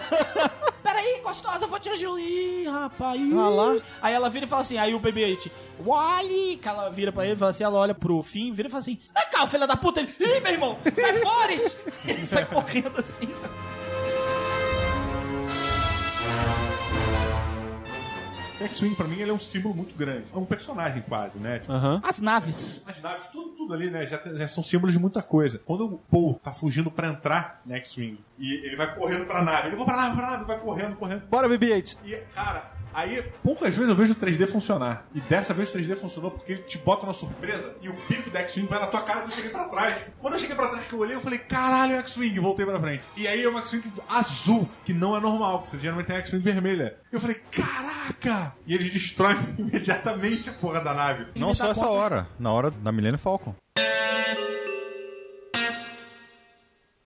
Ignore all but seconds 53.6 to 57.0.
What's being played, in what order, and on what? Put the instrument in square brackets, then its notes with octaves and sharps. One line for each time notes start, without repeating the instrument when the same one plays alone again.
[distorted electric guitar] A3 [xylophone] C#5
[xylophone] C5
G#4
G4
[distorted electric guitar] A#3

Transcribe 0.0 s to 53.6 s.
Peraí, gostosa, eu vou te ajudar. Ih, rapaz. ih. Ah lá. Aí ela vira e fala assim, aí o BB-8, Wally! Que ela vira pra ele e fala assim, ela olha pro fim, vira e fala assim, vem cá, filha da puta. Ele, Ih, meu irmão, sai fora! Ele sai correndo assim. X-Wing, pra mim, ele é um símbolo muito grande. É um personagem quase, né? Tipo, Aham. As naves. As naves, tudo, tudo ali, né? Já, já são símbolos de muita coisa. Quando o Paul tá fugindo pra entrar na X-Wing e ele vai correndo pra nave, ele vai pra nave, pra nave, vai correndo, correndo. Bora, BB-8. E, cara, aí poucas vezes eu vejo o 3D funcionar. E dessa vez o 3D funcionou porque ele te bota uma surpresa e o pico da X-Wing vai na tua cara e eu cheguei pra trás. Quando eu cheguei pra trás que eu olhei, eu falei, caralho, X-Wing, e voltei pra frente. E aí é uma X-Wing azul, que não é normal, porque você geralmente tem X-Wing vermelha. Eu falei, caraca! E eles destroem imediatamente a porra da nave. Não só essa hora, na hora da Millennium Falcon.